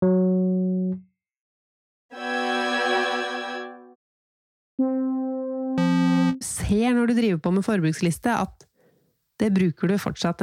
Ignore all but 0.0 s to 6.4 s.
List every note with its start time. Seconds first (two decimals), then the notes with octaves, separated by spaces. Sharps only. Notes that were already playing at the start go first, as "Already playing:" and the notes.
0.02 F#3
2.16 B3 F#4 D5 G5 E6 G#6
4.79 C4
5.78 F3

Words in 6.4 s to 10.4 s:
ser når du driver på med forbruksliste, at det bruker du fortsatt